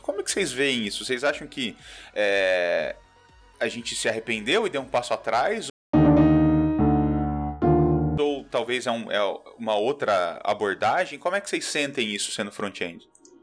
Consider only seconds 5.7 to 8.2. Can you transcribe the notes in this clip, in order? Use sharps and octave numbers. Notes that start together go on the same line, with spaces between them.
D#2 D3 D#4
D4
D#4
D2 D3
D#2 D3 F4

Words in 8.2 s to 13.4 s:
Ou talvez é, um, é uma outra abordagem? Como é que vocês sentem isso sendo front-end?